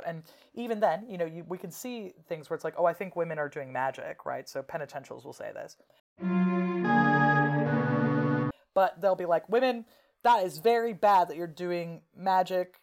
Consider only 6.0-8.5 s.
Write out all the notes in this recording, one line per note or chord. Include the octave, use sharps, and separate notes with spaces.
F#3 F4
D3 A#3 G#4
B2